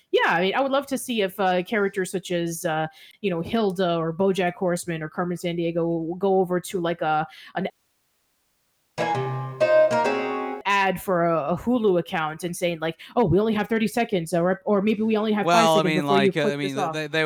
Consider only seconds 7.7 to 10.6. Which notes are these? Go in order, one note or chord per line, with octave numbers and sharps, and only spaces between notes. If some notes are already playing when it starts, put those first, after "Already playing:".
E3 A#3 E5 G#5
C3
D#4 F4 C5
A#3 A#4
C4 C#4 F#4 G#4